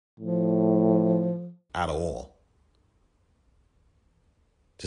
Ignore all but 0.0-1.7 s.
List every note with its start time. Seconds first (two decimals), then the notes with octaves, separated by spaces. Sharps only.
0.20 A2 F3